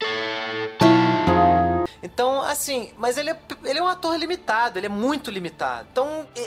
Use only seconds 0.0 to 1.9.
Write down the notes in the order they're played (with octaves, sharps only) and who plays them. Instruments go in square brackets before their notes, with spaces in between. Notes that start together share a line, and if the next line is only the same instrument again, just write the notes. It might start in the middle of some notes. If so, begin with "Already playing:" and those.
[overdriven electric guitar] A4 C#5
[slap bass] B2 F#3 [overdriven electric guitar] D#3 A5 [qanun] E4 F4 C#5
[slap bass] F2 [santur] F3 D#4 G#4